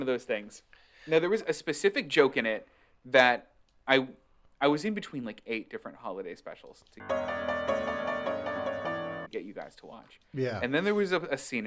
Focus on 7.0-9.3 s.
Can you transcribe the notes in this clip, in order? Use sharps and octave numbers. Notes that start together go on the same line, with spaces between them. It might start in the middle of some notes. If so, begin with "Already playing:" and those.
Already playing: G1
E1 C#5 D#5
D5
E1
D5
D2 C#5 D#5
D5
E1
D5
G2 C#5 D#5
D5
G#1
C#5
E3 D5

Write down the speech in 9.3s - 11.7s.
get you guys to watch. Yeah. and then there was a, a scene